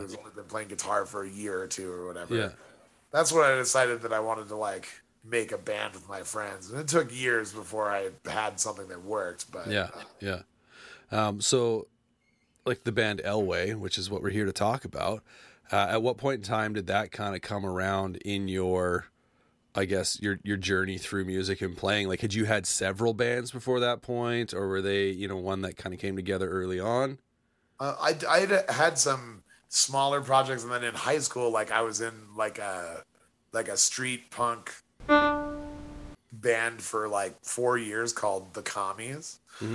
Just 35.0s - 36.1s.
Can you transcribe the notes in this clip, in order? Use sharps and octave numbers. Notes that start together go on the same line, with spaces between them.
D4